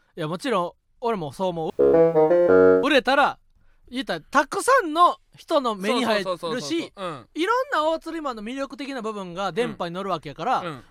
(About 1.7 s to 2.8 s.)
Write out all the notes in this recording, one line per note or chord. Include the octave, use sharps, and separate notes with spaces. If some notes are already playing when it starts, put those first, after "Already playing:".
C#2
E3
D#3
F3
F#2